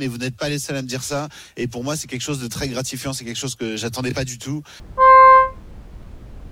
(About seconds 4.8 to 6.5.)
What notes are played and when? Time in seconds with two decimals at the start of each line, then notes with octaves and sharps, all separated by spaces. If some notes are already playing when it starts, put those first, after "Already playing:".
4.99 C5